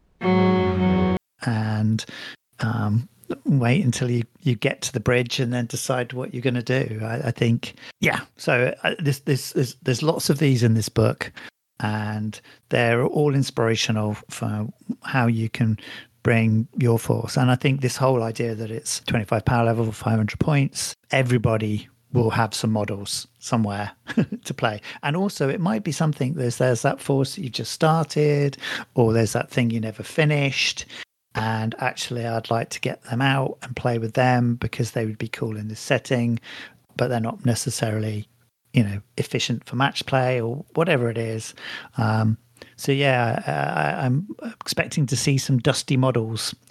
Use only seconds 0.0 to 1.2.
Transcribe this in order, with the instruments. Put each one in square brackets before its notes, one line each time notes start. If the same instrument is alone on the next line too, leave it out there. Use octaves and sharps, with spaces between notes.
[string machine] G#2 [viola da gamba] F#3
[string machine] F#2
[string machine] E2 [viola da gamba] F#3